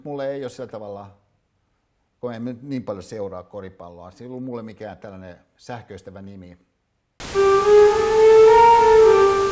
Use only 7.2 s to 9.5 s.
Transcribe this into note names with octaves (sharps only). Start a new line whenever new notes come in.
G4
G#4
A4
A4
A#4
A4
G4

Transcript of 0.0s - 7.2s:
mulle ei ole sillä tavalla, kun en niin paljon seuraa koripalloa. Se ei ollut mulle mikään tällainen sähköistävä nimi.